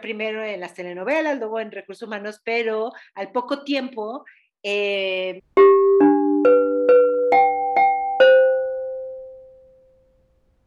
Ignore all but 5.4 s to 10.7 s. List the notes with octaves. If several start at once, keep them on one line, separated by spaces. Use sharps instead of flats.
G4
D4
B4
B4
G5
G5
C5